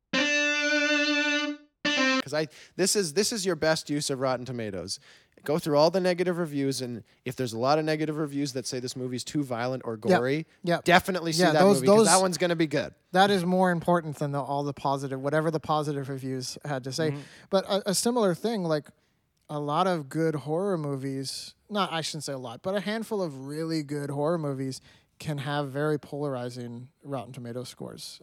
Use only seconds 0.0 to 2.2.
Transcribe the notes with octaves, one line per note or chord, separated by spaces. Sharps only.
C4
D4
D4
C4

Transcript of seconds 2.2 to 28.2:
because I this is this is your best use of Rotten Tomatoes. Go through all the negative reviews, and if there's a lot of negative reviews that say this movie's too violent or gory, yeah. definitely see Yeah, that those- movie because that one's going to be good. that is more important than the, all the positive, whatever the positive reviews had to say. Mm-hmm. But a, a similar thing, like a lot of good horror movies, not I shouldn't say a lot, but a handful of really good horror movies can have very polarizing Rotten Tomato scores.